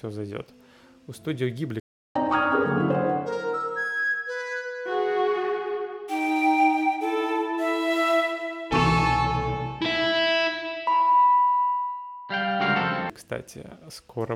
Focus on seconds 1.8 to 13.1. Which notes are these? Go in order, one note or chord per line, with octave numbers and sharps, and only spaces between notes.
C4 D#4 D5 G5 A#5
A#5 C#6 D#6 F6 G#6
C#4 G4 G#4 A#4 B4
D3 F#3 A#3
D3 E4
C5 F#5
A#4
E6
G#6
B4
F#4 G#4
D#4 G5
E4 A4
E5
C2 B2 E3 A4 G#5 C#6 E7
E4 E5
B5
G3 F5 G5
C#2 D3 G3 F#4 A#4 F5
F2 C4 A4